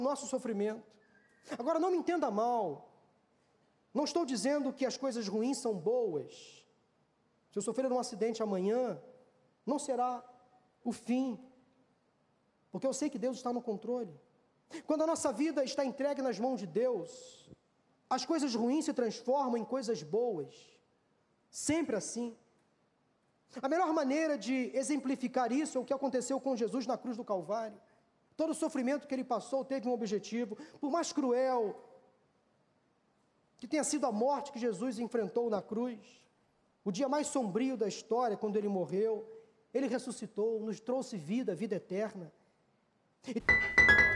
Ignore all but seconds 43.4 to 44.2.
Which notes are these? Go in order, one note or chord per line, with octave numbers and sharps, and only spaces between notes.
B6
B6
G#6
B6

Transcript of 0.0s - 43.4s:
nosso sofrimento. Agora, não me entenda mal. Não estou dizendo que as coisas ruins são boas. Se eu sofrer um acidente amanhã, não será o fim, porque eu sei que Deus está no controle. Quando a nossa vida está entregue nas mãos de Deus, as coisas ruins se transformam em coisas boas. Sempre assim. A melhor maneira de exemplificar isso é o que aconteceu com Jesus na cruz do Calvário. Todo o sofrimento que ele passou teve um objetivo, por mais cruel, que tenha sido a morte que Jesus enfrentou na cruz, o dia mais sombrio da história, quando ele morreu, ele ressuscitou, nos trouxe vida, vida eterna. E